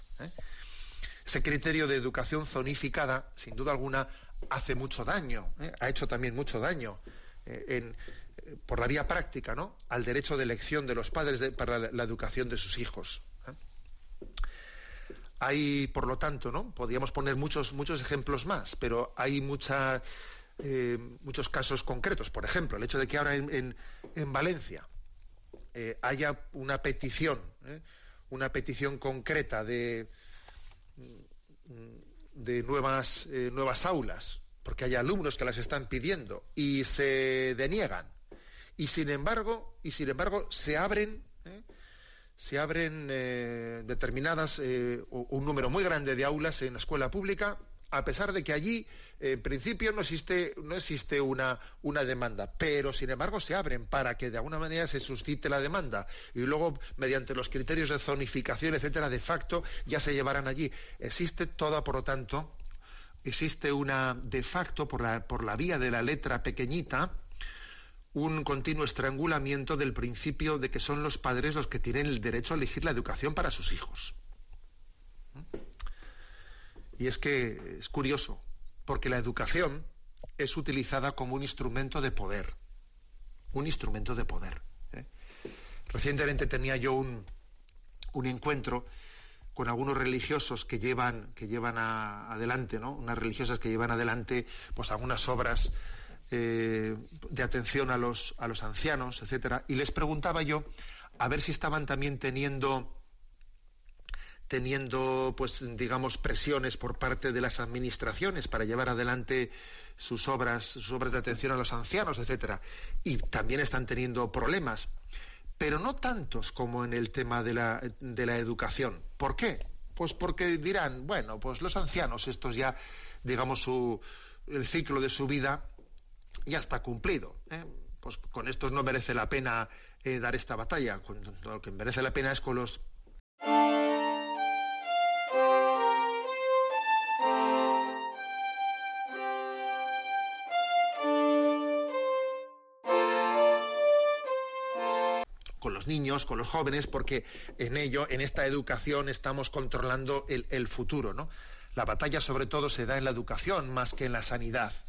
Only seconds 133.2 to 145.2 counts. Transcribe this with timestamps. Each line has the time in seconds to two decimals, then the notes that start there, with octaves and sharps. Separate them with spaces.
133.43 A3 D4 A4 F5
133.90 A#5
134.38 G5
134.85 F5
135.32 C4 G4 C5
135.79 A#4
136.26 C5
136.73 A5
137.21 A3 C4 G4 A#5
138.15 G5
139.08 C4 G4 G5
139.56 G5
140.50 F5
140.98 D4 A4 D5
141.44 D5
141.91 C5
142.86 A#3 F4 A4 C5
143.34 D5
144.28 C5
144.75 A#3 F4 A4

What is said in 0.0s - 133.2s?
¿eh? Ese criterio de educación zonificada, sin duda alguna, hace mucho daño, ¿eh? ha hecho también mucho daño en, por la vía práctica, ¿no? Al derecho de elección de los padres para la, educación de sus hijos. ¿eh? Hay, por lo tanto, ¿no? Podríamos poner muchos, muchos ejemplos más, pero hay mucha, eh, muchos casos concretos. Por ejemplo, el hecho de que ahora en, Valencia eh, haya una petición, una petición concreta de, de nuevas, nuevas aulas, porque hay alumnos que las están pidiendo y se deniegan y sin embargo, y sin embargo se abren, ¿eh? se abren eh, determinadas, eh, un número muy grande de aulas en la escuela pública, a pesar de que allí, en principio, no existe, no existe una, una demanda, pero sin embargo se abren para que de alguna manera se suscite la demanda y luego, mediante los criterios de zonificación, etcétera, de facto ya se llevarán allí. Existe toda, por lo tanto, existe una de facto por la, por la vía de la letra pequeñita, un continuo estrangulamiento del principio de que son los padres los que tienen el derecho a elegir la educación para sus hijos. Y es que es curioso, porque la educación es utilizada como un instrumento de poder, un instrumento de poder. ¿eh? Recientemente tenía yo un, un, encuentro con algunos religiosos que llevan, que llevan adelante, ¿no? unas religiosas que llevan adelante pues algunas obras eh, de atención a los, a los ancianos, etcétera, y les preguntaba yo a ver si estaban también teniendo teniendo pues digamos presiones por parte de las administraciones para llevar adelante sus obras sus obras de atención a los ancianos etcétera y también están teniendo problemas pero no tantos como en el tema de la, de la educación ¿por qué? pues porque dirán bueno pues los ancianos estos ya digamos su el ciclo de su vida ya está cumplido. ¿eh? Pues con estos no merece la pena eh, dar esta batalla. Lo que merece la pena es con los